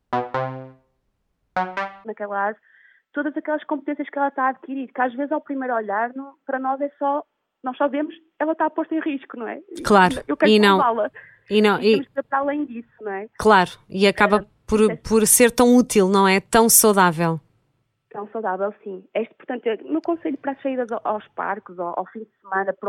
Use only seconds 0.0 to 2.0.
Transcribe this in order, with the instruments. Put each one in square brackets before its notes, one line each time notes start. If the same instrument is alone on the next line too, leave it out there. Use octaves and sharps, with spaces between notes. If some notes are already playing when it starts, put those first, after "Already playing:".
[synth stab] B2
C3
F#3
G3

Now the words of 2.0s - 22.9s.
naquela árvore, todas aquelas competências que ela está a adquirir, que às vezes ao primeiro olhar, não, para nós é só, nós só vemos, ela está posta em risco, não é? Claro, eu quero e não, e não, e, e para além disso, não é? Claro, e acaba é, por, é, por ser tão útil, não é? Tão saudável. Tão saudável, sim. Este, portanto, no conselho para as saídas aos parques, ao, ao fim de semana, para